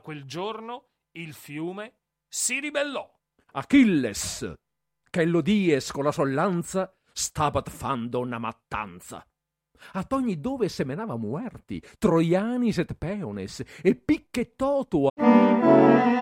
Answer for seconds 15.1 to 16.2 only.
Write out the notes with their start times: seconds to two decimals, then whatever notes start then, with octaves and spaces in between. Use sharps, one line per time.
15.19 G3 A#3 B3 D4
15.61 C#3 F#3 A3 B3 C#4 E4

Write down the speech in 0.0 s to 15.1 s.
quel giorno il fiume si ribellò. Achilles, che lo dies con la sollanza, stabat fando una mattanza. Ad ogni dove semenava muerti, troianis et peones, e picche toto